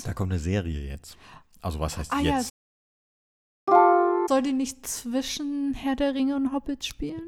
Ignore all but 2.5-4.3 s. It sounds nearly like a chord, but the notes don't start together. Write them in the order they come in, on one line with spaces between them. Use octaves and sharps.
G4 F4 A4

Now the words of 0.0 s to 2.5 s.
Da kommt eine Serie jetzt. Also was heißt Ah ja, jetzt?